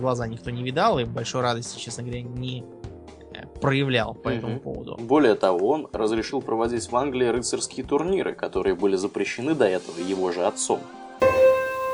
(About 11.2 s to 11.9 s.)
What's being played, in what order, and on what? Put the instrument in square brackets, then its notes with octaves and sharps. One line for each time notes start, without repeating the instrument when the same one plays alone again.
[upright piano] C5